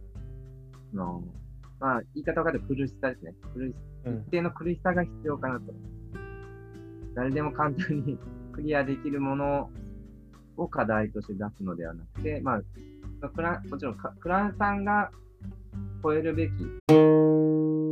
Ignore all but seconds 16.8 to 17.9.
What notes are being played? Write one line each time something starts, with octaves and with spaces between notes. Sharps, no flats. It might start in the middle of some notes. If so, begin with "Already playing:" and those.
D#3